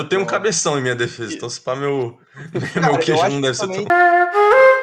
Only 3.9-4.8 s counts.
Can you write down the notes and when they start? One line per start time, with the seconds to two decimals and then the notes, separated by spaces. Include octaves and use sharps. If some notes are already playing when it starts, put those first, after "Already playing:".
Already playing: F4
4.32 G#4
4.51 C5